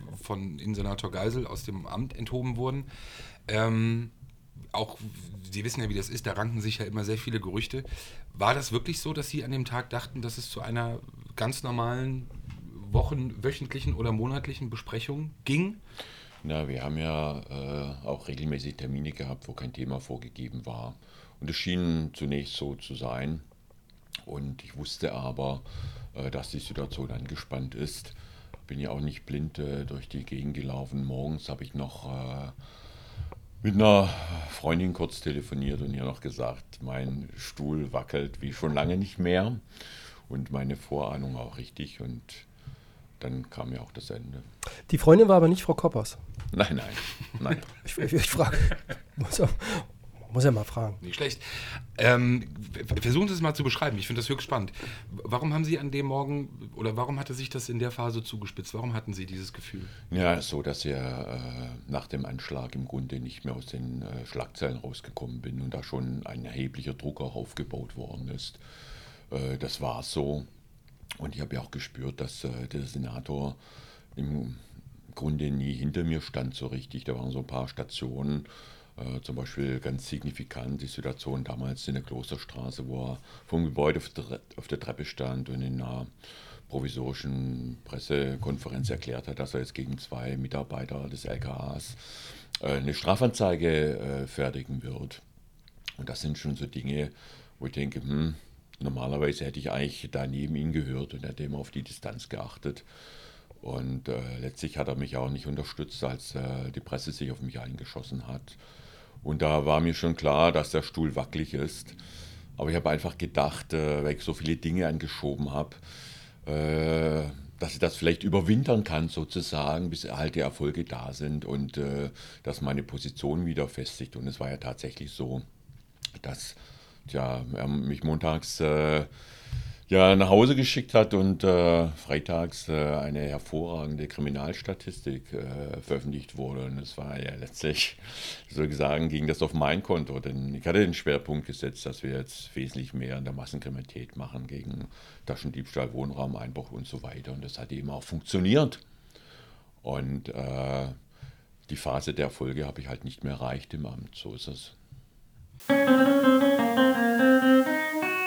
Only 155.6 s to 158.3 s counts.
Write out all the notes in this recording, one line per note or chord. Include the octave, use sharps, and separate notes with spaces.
C#4
C4
C4
C#4
C4
C#4
A#3
C4
A#3
C4
C4
D#4
F#4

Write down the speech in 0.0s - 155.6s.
von Innensenator Geisel aus dem Amt enthoben wurden. Ähm, auch, Sie wissen ja, wie das ist, da ranken sich ja immer sehr viele Gerüchte. War das wirklich so, dass Sie an dem Tag dachten, dass es zu einer ganz normalen Wochen, wöchentlichen oder monatlichen Besprechung ging? Na, wir haben ja äh, auch regelmäßig Termine gehabt, wo kein Thema vorgegeben war. Und es schien zunächst so zu sein. Und ich wusste aber, äh, dass die Situation angespannt ist. Bin ja auch nicht blind äh, durch die Gegend gelaufen. Morgens habe ich noch äh, mit einer Freundin kurz telefoniert und ihr noch gesagt, mein Stuhl wackelt wie schon lange nicht mehr. Und meine Vorahnung auch richtig. Und dann kam ja auch das Ende. Die Freundin war aber nicht Frau Koppers. Nein, nein, nein. ich, ich, ich frage. Muss, muss ja mal fragen. Nicht schlecht. Ähm, versuchen Sie es mal zu beschreiben. Ich finde das höchst spannend. Warum haben Sie an dem Morgen oder warum hatte sich das in der Phase zugespitzt? Warum hatten Sie dieses Gefühl? Ja, so, dass ich äh, nach dem Anschlag im Grunde nicht mehr aus den äh, Schlagzeilen rausgekommen bin und da schon ein erheblicher Druck auch aufgebaut worden ist. Äh, das war so. Und ich habe ja auch gespürt, dass äh, der Senator im Grunde nie hinter mir stand so richtig. Da waren so ein paar Stationen, äh, zum Beispiel ganz signifikant die Situation damals in der Klosterstraße, wo er vom Gebäude auf der, auf der Treppe stand und in einer provisorischen Pressekonferenz erklärt hat, dass er jetzt gegen zwei Mitarbeiter des LKAs äh, eine Strafanzeige äh, fertigen wird. Und das sind schon so Dinge, wo ich denke, hm, normalerweise hätte ich eigentlich da neben ihn gehört und hätte immer auf die Distanz geachtet. Und äh, letztlich hat er mich auch nicht unterstützt, als äh, die Presse sich auf mich eingeschossen hat. Und da war mir schon klar, dass der Stuhl wackelig ist. Aber ich habe einfach gedacht, äh, weil ich so viele Dinge angeschoben habe, äh, dass ich das vielleicht überwintern kann sozusagen, bis halt die Erfolge da sind und äh, dass meine Position wieder festigt. Und es war ja tatsächlich so, dass tja, er mich montags äh, ja, nach Hause geschickt hat und äh, freitags äh, eine hervorragende Kriminalstatistik äh, veröffentlicht wurde. Und es war ja letztlich, sozusagen, ging das auf mein Konto. Denn ich hatte den Schwerpunkt gesetzt, dass wir jetzt wesentlich mehr in der Massenkriminalität machen gegen Taschendiebstahl, Wohnraumeinbruch und so weiter. Und das hat eben auch funktioniert. Und äh, die Phase der Erfolge habe ich halt nicht mehr erreicht im Amt. So ist es.